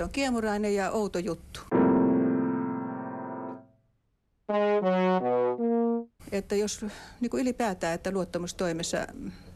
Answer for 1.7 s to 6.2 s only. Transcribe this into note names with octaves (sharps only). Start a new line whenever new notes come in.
A2 C3 F3 G3 A#3 C4
G#3
F#3
B2
A#3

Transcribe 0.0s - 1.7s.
on kiemurainen ja outo juttu.